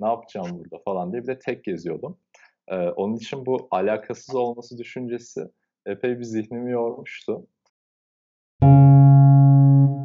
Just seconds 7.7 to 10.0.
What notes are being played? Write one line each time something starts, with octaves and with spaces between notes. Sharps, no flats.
C#3